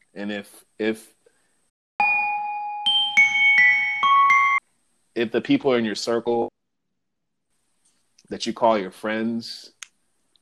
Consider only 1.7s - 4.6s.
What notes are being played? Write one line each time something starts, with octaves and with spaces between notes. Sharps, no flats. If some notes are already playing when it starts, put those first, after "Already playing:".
G#5
G7
C#7
B6
C#6
C7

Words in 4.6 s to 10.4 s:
if the people in your circle that you call your friends